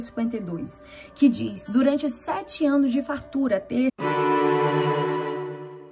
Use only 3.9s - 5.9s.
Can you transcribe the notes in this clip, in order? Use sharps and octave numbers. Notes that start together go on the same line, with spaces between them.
D3 D#3 D4 F#4 A4 B5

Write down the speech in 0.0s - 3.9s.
52, que diz: Durante sete anos de fartura,